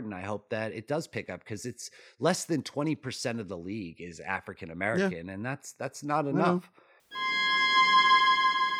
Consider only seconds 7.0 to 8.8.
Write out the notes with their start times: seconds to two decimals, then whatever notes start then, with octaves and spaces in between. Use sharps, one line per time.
7.18 C6 G#6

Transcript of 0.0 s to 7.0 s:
And I hope that it does pick up because it's less than twenty percent of the league is African American, and that's that's not enough.